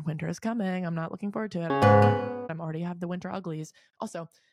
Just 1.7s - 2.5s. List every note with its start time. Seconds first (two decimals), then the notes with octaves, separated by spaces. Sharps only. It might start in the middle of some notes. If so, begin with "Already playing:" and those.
Already playing: C#3 C#4
1.82 G#2 B4
2.02 B3